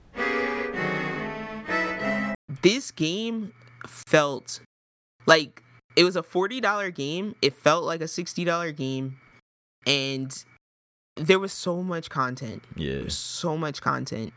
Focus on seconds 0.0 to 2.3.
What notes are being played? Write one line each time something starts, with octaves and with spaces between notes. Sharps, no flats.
A#3 B3 C#4 G4 G#4 B4
D3 D#3 F#3 C4 F#4 G#4
A3
F#3 D#4 E4 A4 B4 E5
C#3 G#3 C4 E5